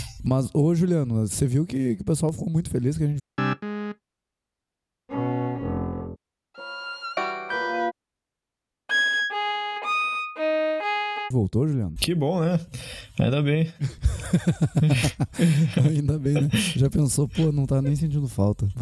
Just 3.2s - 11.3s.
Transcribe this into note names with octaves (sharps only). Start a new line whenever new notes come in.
C3 G3 D4 G#5 E6
G#3
B2 C#4
F1
C#5 B5 F6
E3 G3 F#4 D7
A#2 A#3 B4 G6
G#6
G#4
D#6
D#4
G#4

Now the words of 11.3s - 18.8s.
voltou, Juliano? Que bom, né? Ainda bem. Ainda bem, né? Já pensou, pô, não tá nem sentindo falta.